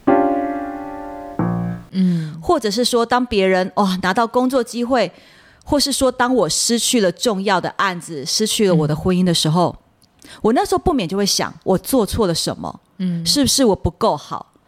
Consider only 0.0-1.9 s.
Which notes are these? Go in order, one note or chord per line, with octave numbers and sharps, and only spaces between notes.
C#4 D4 F4 G4
A#1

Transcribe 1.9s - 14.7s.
嗯，或者是说，当别人哇、哦、拿到工作机会，或是说当我失去了重要的案子、失去了我的婚姻的时候，嗯、我那时候不免就会想，我做错了什么？嗯，是不是我不够好？